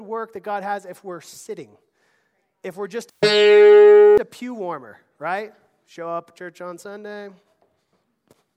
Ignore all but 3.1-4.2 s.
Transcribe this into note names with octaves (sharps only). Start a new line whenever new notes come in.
G#3